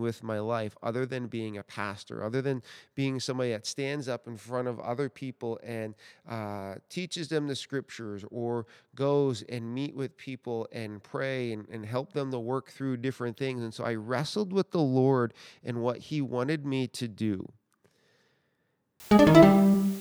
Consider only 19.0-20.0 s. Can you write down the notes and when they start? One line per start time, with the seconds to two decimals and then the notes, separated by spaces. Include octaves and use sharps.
19.11 G#3
19.19 D4
19.27 D#3
19.35 E4
19.42 G3